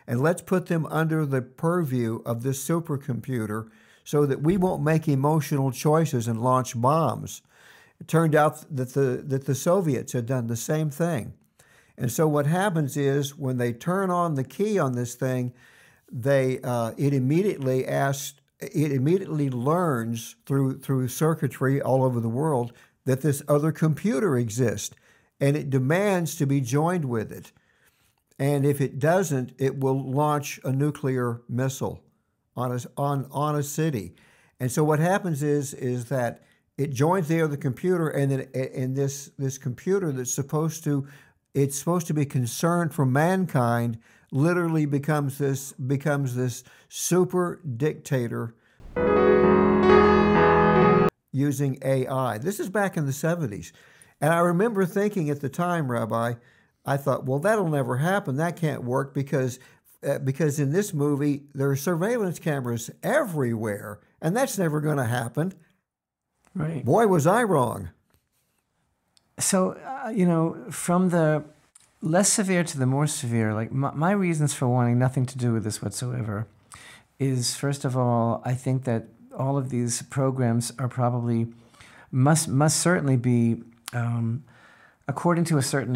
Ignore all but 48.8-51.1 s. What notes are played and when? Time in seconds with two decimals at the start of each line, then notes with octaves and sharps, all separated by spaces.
48.96 F#2 E3 G#3 B4
49.07 G#4
49.16 F#4
49.27 G#4
49.43 F#2 E3 G#3
49.83 F#4
49.89 E2 E3 G#3 G#4
50.35 E2 E3 G#3
50.75 F#4
50.81 B2 F#3 G#4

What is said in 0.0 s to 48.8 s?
and let's put them under the purview of this supercomputer so that we won't make emotional choices and launch bombs. It turned out that the that the Soviets had done the same thing. And so what happens is when they turn on the key on this thing, they uh, it immediately asks it immediately learns through through circuitry all over the world that this other computer exists and it demands to be joined with it. And if it doesn't, it will launch a nuclear missile on a, on, on a city. And so what happens is is that it joins the other computer and then and this this computer that's supposed to it's supposed to be concerned for mankind literally becomes this becomes this super dictator